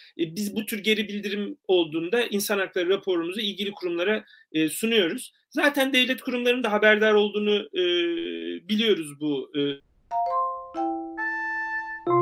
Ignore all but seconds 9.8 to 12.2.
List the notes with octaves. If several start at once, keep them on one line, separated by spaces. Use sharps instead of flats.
F5 A#5
C5 C6
E4 E5 G5
A5
C3 F4 C6